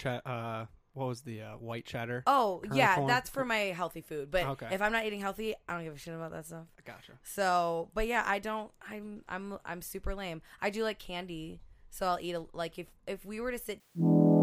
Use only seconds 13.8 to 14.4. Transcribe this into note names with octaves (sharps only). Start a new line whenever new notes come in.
E3 G#3 B3 D4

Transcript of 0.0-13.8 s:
Uh, what was the uh, white cheddar? Oh yeah, corn? that's for my healthy food. But Okay. if I'm not eating healthy, I don't give a shit about that stuff. Gotcha. So, but yeah, I don't. I'm I'm I'm super lame. I do like candy, so I'll eat a, like if if we were to sit